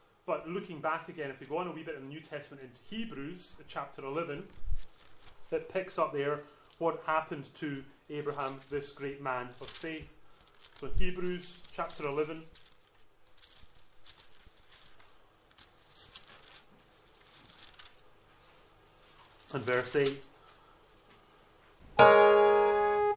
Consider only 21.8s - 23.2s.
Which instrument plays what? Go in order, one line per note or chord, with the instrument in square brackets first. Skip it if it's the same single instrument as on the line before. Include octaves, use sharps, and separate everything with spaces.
[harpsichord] G#3 [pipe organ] G#4 [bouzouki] A#4 [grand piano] C#5 G#5